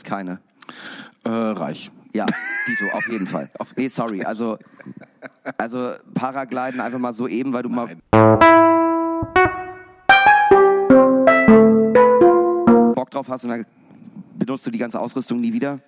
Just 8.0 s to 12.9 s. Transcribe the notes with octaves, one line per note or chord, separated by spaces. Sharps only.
A2
E4
F#4
G5
G#5
G4
C4
E5
A3
B4
F4
A#3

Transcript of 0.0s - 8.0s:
keine? äh, reich. Ja, Dito, auf jeden Fall. Nee, sorry, also, also Paragliden einfach mal so eben, weil du mal Nein.